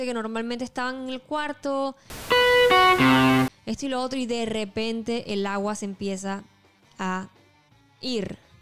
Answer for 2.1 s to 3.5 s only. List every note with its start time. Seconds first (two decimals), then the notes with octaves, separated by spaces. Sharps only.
2.32 B4
2.71 F#4
3.00 C3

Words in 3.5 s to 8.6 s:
esto y lo otro, y de repente el agua se empieza a ir.